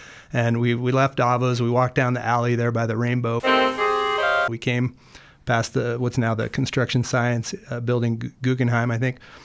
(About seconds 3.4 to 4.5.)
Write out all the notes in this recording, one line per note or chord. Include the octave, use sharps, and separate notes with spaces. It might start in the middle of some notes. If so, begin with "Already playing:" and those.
C3 D#3 A3 C4
C4 G4 G#4
G4 C5 C#5 D#5 F5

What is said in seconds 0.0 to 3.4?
And we we left Avo's. We walked down the alley there by the Rainbow.